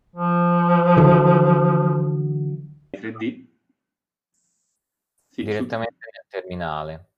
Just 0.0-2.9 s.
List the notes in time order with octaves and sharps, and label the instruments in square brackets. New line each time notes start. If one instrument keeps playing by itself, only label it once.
[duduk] F3
[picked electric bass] D3 E3 F#3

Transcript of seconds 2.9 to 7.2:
3D. Sì, direttamente su... nel terminale.